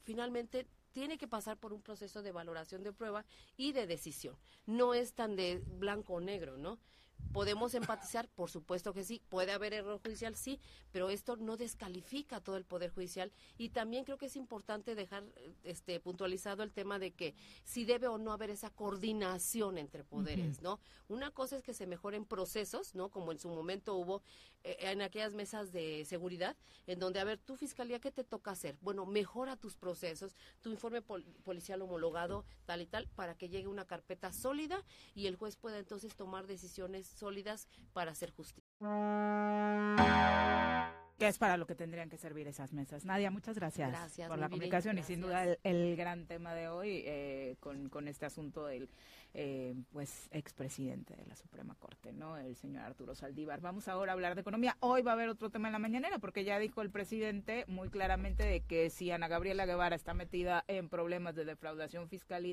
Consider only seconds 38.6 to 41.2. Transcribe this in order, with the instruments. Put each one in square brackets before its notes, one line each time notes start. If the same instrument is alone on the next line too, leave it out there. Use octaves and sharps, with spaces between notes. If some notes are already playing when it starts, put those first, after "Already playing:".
[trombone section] G#3
[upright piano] E2